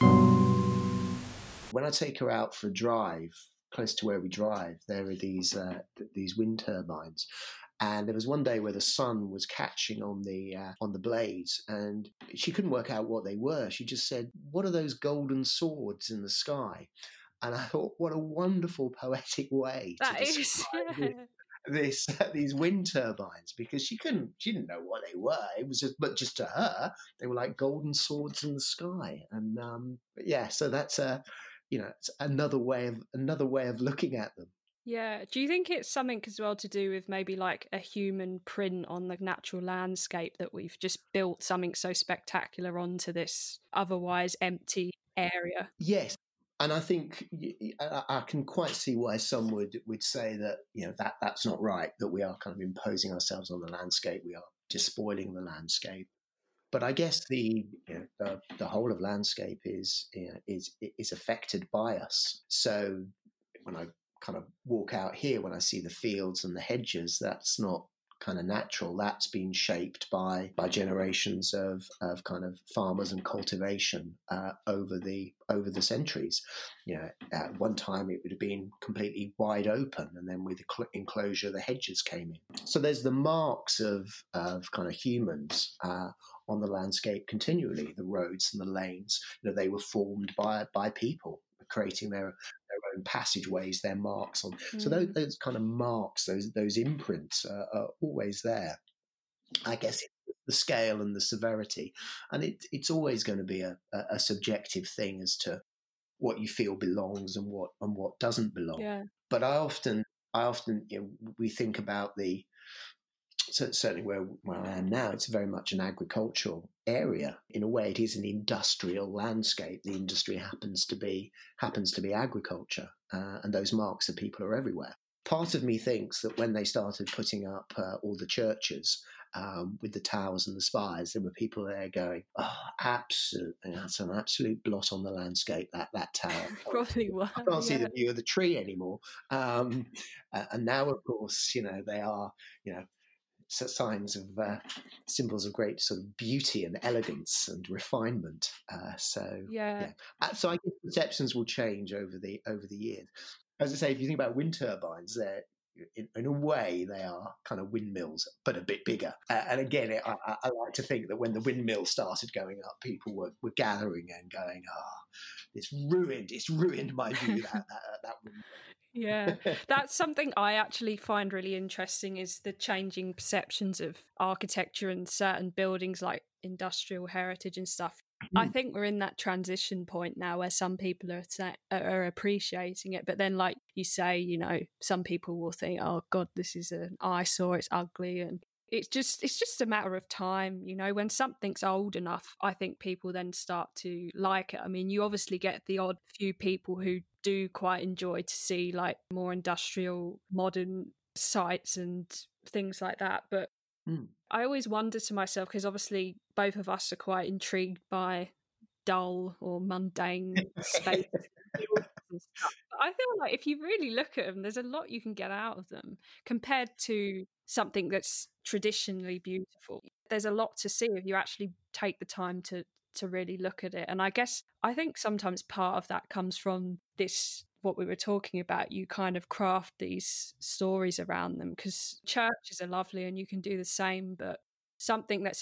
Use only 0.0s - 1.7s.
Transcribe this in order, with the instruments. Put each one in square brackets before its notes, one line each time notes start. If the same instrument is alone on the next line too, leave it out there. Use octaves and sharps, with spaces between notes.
[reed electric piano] G2 F#3 C6 [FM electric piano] B2